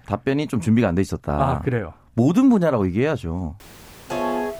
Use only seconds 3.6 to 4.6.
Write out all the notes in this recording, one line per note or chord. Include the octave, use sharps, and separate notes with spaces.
F3 B3 G#4 A4 C#5 E5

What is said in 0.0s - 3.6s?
답변이 좀 준비가 안 돼 있었다. 아 그래요. 모든 분야라고 얘기해야죠.